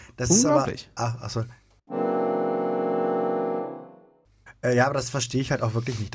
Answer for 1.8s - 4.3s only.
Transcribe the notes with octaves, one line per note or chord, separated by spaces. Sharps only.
C#3 E3 F#3 A#3 C4 D4